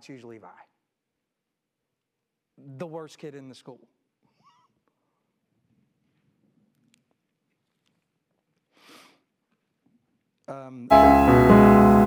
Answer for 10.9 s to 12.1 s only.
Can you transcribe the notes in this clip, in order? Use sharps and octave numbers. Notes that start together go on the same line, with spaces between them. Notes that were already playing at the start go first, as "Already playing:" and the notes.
Already playing: C#2 E5 G#5
C#2
B2
G#3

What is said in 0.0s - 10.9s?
choose Levi. The worst kid in the school. Um,